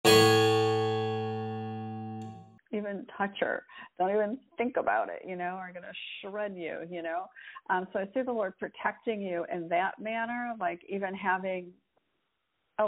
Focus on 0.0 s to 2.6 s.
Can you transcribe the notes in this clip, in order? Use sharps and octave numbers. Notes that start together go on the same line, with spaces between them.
A2 G#5 C#6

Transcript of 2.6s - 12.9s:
even touch her. Don't even think about it, you know, are going to shred you, you know. Um, so I see the Lord protecting you in that manner, like even having a